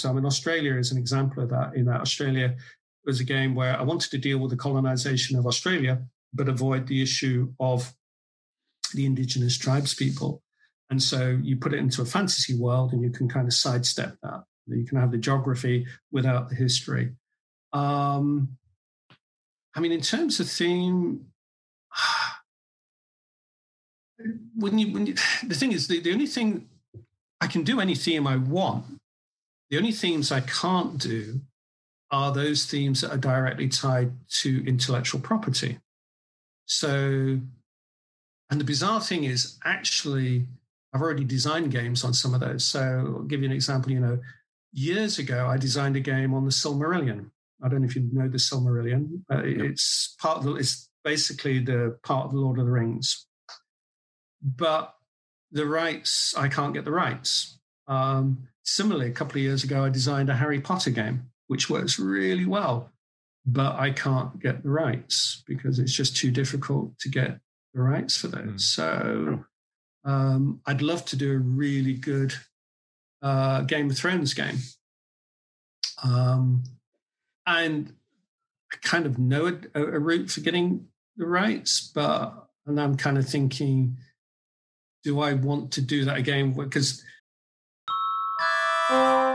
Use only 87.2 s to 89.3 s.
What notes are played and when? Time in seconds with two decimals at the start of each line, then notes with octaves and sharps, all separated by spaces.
87.88 C#6 E6
88.39 E5 B5 D6 F#6 G#6 A6
88.91 C4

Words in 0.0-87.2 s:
So I mean, Australia is an example of that. In that Australia was a game where I wanted to deal with the colonization of Australia, but avoid the issue of the indigenous tribes people. And so you put it into a fantasy world and you can kind of sidestep that. You can have the geography without the history. Um, I mean, in terms of theme, when you, when you, the thing is, the, the only thing I can do any theme I want. The only themes I can't do are those themes that are directly tied to intellectual property. So, and the bizarre thing is actually, I've already designed games on some of those. So, I'll give you an example. You know, years ago, I designed a game on the Silmarillion. I don't know if you know the Silmarillion. Uh, It's part of the, it's basically the part of the Lord of the Rings but the rights, I can't get the rights. Um, similarly, a couple of years ago, I designed a Harry Potter game, which works really well, but I can't get the rights because it's just too difficult to get the rights for those. Mm. So um, I'd love to do a really good uh, Game of Thrones game. Um, and I kind of know a, a route for getting the rights, but and I'm kind of thinking do I want to do that again? Because